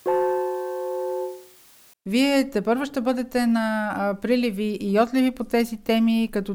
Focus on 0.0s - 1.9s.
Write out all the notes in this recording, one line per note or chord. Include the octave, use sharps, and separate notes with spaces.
F#4 C5 A5